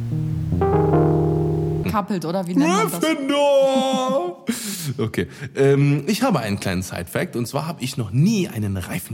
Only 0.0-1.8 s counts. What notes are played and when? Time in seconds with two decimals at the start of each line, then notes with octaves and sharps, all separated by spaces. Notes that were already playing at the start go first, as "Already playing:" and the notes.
Already playing: A#2
0.12 D#3
0.33 F2
0.52 F2
0.61 G4
0.73 D#3 G#4
0.93 D#3 F4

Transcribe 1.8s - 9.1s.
verkappelt, oder wie nennt man das? Gryffindor! Okay, ähm, ich habe einen kleinen Side-Fact und zwar habe ich noch nie einen Reifen